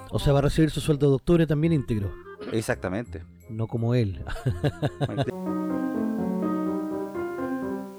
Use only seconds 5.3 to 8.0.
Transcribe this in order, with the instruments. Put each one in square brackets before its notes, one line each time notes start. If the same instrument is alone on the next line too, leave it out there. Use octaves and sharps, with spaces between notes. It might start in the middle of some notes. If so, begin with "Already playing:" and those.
Already playing: [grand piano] F#3
D#4
C4
A3
F#3
D#4
G3
G3
F4
C4
G3